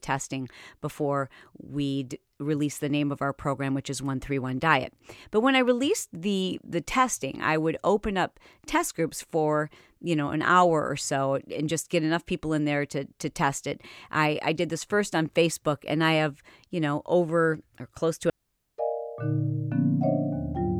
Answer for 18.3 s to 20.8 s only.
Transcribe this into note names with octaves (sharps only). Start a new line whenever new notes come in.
A#4 D5 D#5 F5 G#5
A#2 D3 D#4
D3 F3 A#3 B3 C#4
D4 C5 C#5 D#5 E5 F#5
D#2
G#2 F#3 F4 G5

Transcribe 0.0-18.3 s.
testing before we released the name of our program, which is 131 Diet. But when I released the the testing, I would open up test groups for you know an hour or so and just get enough people in there to to test it. I I did this first on Facebook, and I have you know over or close to